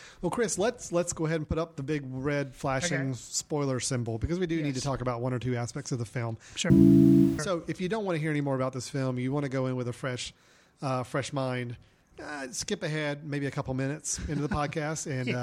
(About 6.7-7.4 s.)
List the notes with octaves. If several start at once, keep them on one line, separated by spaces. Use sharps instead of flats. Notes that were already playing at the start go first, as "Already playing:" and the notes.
Already playing: E2 C#3 G3 C#4 E4